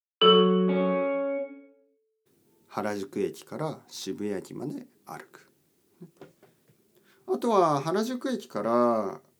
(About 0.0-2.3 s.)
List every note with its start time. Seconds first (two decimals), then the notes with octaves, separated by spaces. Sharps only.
0.22 F#3 A4
0.69 C#4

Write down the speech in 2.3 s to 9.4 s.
原宿駅から渋谷駅まで歩くあとは原宿駅から、